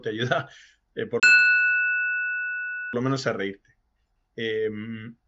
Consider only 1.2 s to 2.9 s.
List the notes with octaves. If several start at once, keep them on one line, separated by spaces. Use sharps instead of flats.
F#6 E7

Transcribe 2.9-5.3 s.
lo menos a reírte. Em,